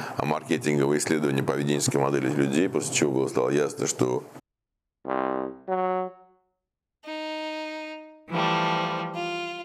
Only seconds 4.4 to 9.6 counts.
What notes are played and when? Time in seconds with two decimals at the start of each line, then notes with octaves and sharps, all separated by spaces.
5.06 C2
5.68 F#3
7.04 D#4
8.29 E3 F3 G3 A3
9.14 F4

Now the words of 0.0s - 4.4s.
а маркетинговое исследование поведенческой модели людей, после чего было стало ясно, что